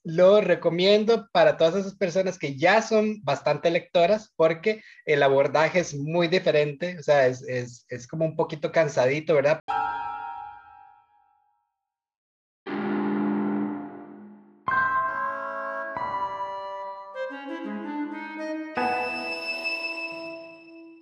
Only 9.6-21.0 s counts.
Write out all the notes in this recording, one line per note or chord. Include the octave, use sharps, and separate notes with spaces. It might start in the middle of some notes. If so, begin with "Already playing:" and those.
G5 G#5 A#5 E6 F6 G6
G#3 D4 F4 G4
E5 C6 G6
A3 C#4 E4
G3 D5 B5
C5
C#4
E4
G#3
D4
D#4
D#5
B3 E4 G#5 A5 E7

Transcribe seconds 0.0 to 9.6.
Lo recomiendo para todas esas personas que ya son bastante lectoras porque el abordaje es muy diferente, o sea, es, es, es, como un poquito cansadito, ¿verdad?